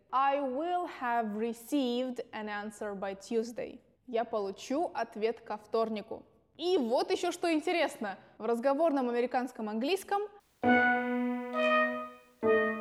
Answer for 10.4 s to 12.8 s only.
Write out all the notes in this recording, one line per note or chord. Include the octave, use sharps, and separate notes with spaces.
B3 F#5
D#5
A3 D#5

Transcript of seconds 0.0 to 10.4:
I will have received an answer by Tuesday. Я получу ответ ко вторнику. И вот еще что интересно. В разговорном американском английском